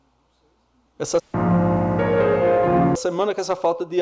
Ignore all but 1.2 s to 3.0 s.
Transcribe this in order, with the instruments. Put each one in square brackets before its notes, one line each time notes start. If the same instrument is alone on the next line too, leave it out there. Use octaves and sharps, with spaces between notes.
[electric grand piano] A#1 G#2 F3
A#4 C#5
G#4 C5
F4
D#2 C#3 F3 F4